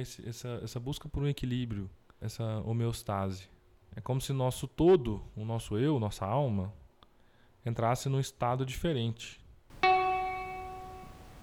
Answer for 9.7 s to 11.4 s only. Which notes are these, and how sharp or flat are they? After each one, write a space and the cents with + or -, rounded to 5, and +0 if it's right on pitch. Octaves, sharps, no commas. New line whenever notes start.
F#4 +15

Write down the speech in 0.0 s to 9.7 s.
Esse, essa, essa busca por um equilíbrio, essa homeostase. É como se nosso todo, o nosso eu, nossa alma, entrasse num estado diferente.